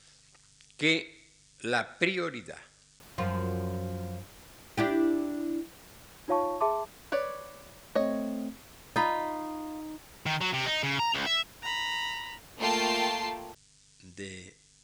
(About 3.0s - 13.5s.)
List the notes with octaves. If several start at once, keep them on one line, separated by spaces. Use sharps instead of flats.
F#2 F3 F4
D4 E4 G4
D#4 F4 C#5 F5 A5 C#6
G#4 E5 A5 C6 D6
B4 C#5 D5
A3 C4 C#5 D#5
D#4 F4 B5
D#3
F#3
C3
D#4
C#3
A#5
C#2
E5
A#5 B5
A3 A#3 F4 G5 A5 C7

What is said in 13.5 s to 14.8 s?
del